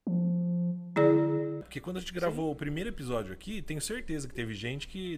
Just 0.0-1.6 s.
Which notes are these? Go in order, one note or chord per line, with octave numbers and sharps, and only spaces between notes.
F3
D3 E4 G#4 D5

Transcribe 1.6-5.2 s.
Porque quando a gente gravou o primeiro episódio aqui, tenho certeza que teve gente que